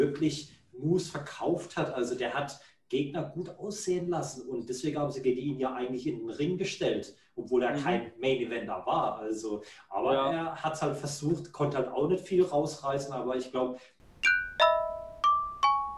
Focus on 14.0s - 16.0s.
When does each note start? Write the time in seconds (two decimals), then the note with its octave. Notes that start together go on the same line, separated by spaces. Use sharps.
14.23 F#6 G6 D7 F7
14.60 D#5 E5 B5 E6
15.24 D6
15.63 G#5 C#6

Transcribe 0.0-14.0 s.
wirklich Moose verkauft hat. Also der hat Gegner gut aussehen lassen und deswegen haben sie gegen ihn ja eigentlich in den Ring gestellt, obwohl er mhm. kein Main Eventer war. Also, aber ja. er hat es halt versucht, konnte halt auch nicht viel rausreißen, aber ich glaube,